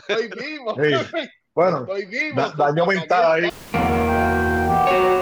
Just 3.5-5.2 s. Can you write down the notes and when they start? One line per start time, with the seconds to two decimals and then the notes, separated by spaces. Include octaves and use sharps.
3.74 E2 F#3 A#3
4.08 B2 G5
4.69 B3 G4
4.87 F#4 C#5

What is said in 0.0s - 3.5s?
Estoy vivo. Sí. Bueno, Estoy vivo. da- daño mental ahí.